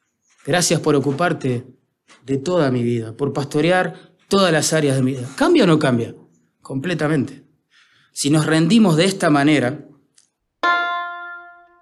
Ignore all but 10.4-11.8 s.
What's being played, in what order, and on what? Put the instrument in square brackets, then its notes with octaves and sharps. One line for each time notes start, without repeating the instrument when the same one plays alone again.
[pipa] F4